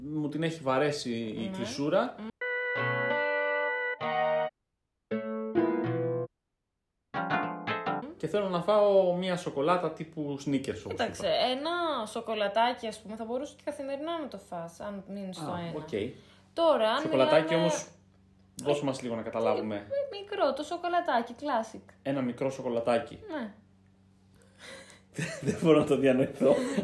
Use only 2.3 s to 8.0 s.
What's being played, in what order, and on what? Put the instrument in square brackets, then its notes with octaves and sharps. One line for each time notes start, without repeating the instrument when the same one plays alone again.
[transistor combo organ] B4
[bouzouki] B2 A3 C#4
D4
[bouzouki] D#3 A#3 [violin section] D#5 F#5 A#5
[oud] A3 A4 C#5
[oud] G#3 A#3 B3 [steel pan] E4 F4
[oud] B2 E3 F3
[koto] F3 G3 C#4
F#3 G#3 A3 B3 D4 F4
F3
G#4 A4 C5 D#5 E5
D3 F3 G3 C4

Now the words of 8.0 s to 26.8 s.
και θέλω να φάω μια σοκολάτα τύπου Snickers, όπως Κοίταξε, ένα σοκολατάκι, ας πούμε, θα μπορούσε και καθημερινά να το φας, αν μείνει στο είπα. Α, ένα. οκ. Τώρα, αν Σοκολατάκι μιλάμε- όμως, δώσε μας λίγο να καταλάβουμε. Ε, Μικρό, το σοκολατάκι, classic. Ένα μικρό σοκολατάκι. Ναι. Δεν μπορώ να το διανοηθώ.